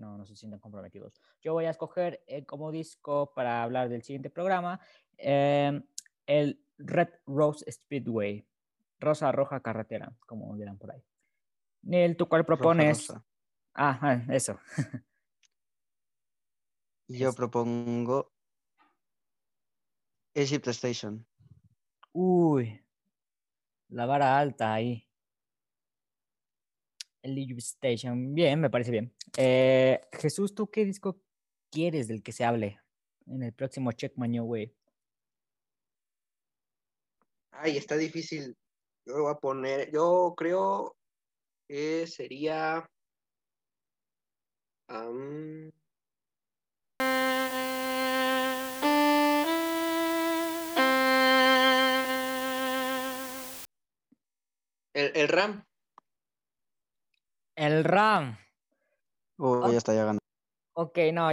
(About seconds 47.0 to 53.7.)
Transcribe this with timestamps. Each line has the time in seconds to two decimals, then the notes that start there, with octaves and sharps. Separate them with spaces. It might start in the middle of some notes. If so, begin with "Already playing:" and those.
Already playing: C4
47.53 C4
48.82 D4
49.46 E4
50.76 C4
52.07 C4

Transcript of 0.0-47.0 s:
no, no se sientan comprometidos. Yo voy a escoger eh, como disco para hablar del siguiente programa eh, el Red Rose Speedway, Rosa Roja Carretera, como dirán por ahí. Neil, ¿tú cuál Roja, propones? rosa. Ah, ah, eso. Yo propongo Egypt Station. Uy, la vara alta ahí. El Egypt Station. Bien, me parece bien. Eh, Jesús, ¿tú qué disco quieres del que se hable en el próximo Check My New Way? Ay, está difícil. Yo lo voy a poner, yo creo que sería el,